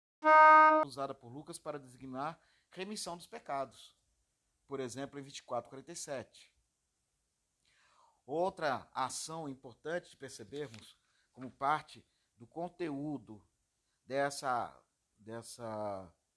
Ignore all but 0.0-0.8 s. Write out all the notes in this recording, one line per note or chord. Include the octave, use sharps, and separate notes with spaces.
D#4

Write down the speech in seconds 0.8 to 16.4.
usada por Lucas para designar remissão dos pecados. por exemplo, em 24:47. Outra ação importante de percebermos como parte do conteúdo dessa dessa